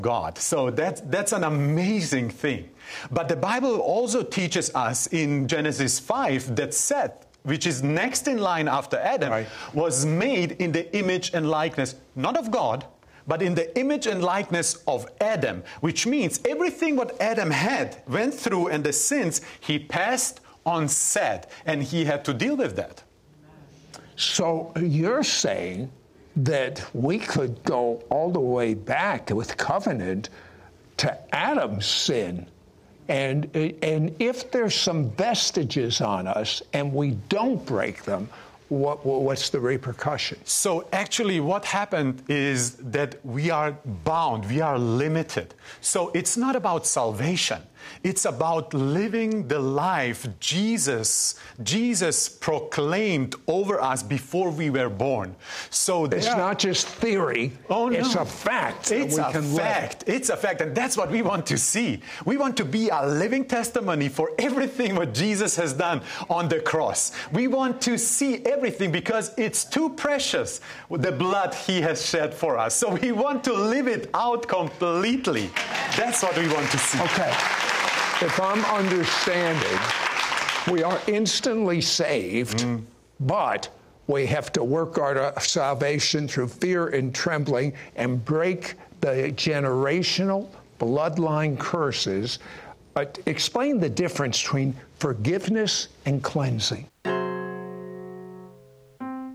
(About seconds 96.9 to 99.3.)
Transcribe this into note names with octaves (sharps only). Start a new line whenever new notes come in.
C3 F#3 G#4 C5
C4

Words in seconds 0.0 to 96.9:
God. So that, that's an amazing thing. But the Bible also teaches us in Genesis 5 that Seth, which is next in line after Adam, right. was made in the image and likeness, not of God, but in the image and likeness of Adam, which means everything what Adam had, went through, and the sins he passed on Seth, and he had to deal with that. So you're saying that we could go all the way back with covenant to Adam's sin. And, and if there's some vestiges on us and we don't break them, what, what's the repercussion? So, actually, what happened is that we are bound, we are limited. So, it's not about salvation. It's about living the life Jesus Jesus proclaimed over us before we were born. So It's there- not just theory. Oh, no. It's a fact. It's a can live. fact. It's a fact. And that's what we want to see. We want to be a living testimony for everything what Jesus has done on the cross. We want to see everything because it's too precious, the blood he has shed for us. So we want to live it out completely. That's what we want to see. Okay. If I'm understanding, we are instantly saved, Mm. but we have to work our salvation through fear and trembling and break the generational bloodline curses. But explain the difference between forgiveness and cleansing.